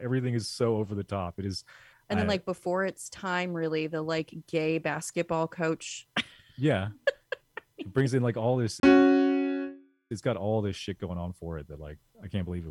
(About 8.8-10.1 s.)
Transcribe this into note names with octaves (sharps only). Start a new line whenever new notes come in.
C#4 F#4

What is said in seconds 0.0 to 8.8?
Everything is so over the top. It is, And then I- like before its time, really, the like gay basketball coach. yeah. it brings in like all this.